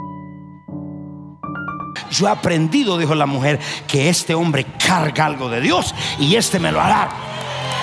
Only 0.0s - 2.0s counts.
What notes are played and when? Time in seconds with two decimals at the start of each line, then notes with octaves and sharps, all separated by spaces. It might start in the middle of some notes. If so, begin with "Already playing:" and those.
Already playing: F#2 D3 B5
0.68 F#2 D3
1.43 F#2 D3 D6
1.55 F6
1.68 D6
1.80 D6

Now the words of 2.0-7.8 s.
Yo he aprendido, dijo la mujer, que este hombre carga algo de Dios y este me lo hará.